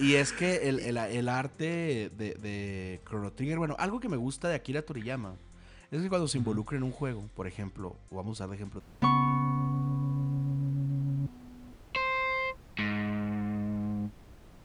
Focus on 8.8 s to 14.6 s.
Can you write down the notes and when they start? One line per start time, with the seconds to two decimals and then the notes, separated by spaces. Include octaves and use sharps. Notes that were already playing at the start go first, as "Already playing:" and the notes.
9.02 C#3 B3 C#6
11.96 C5
12.79 G#2